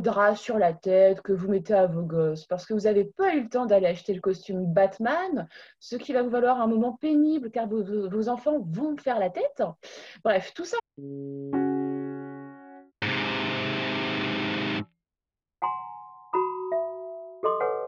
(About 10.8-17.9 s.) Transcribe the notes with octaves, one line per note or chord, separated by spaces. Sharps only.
C#3
C#4 F#4
G#2 C3
F#5 G#5 A#5 C6
F#4 A#5 B5 D#6
E5
G4 A4 D#5 C6 D6
B4 C#5 F#5 G#5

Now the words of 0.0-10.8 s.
drap sur la tête que vous mettez à vos gosses, parce que vous n'avez pas eu le temps d'aller acheter le costume Batman, ce qui va vous valoir un moment pénible car vos enfants vont faire la tête. Bref, tout ça,